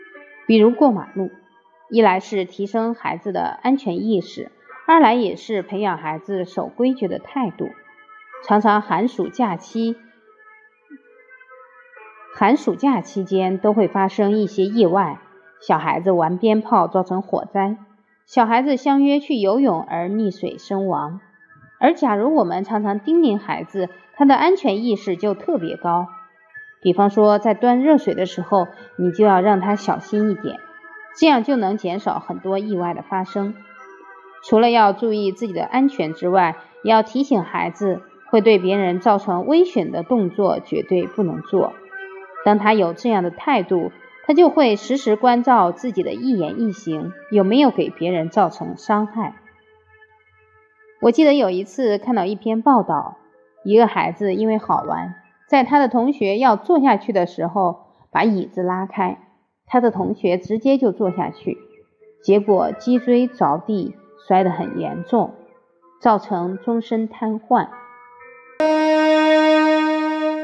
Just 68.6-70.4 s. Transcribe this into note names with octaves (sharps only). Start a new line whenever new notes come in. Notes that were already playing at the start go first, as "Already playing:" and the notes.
Already playing: D#4